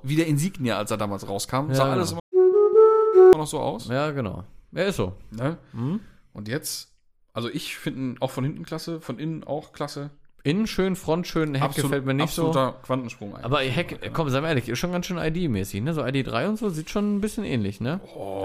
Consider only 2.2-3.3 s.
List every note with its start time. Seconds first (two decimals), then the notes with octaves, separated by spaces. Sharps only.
2.34 F#4
2.53 G#4
2.74 A4
3.14 F#4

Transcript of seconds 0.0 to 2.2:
wie der Insignia, als er damals rauskam. Sah Ja, alles genau.